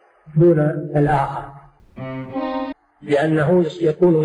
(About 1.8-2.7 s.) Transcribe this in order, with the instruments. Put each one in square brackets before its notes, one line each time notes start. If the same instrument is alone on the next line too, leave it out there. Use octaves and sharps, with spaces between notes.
[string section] C3
[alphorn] C4 [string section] C#4 D#4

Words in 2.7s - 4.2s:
لأنه يكون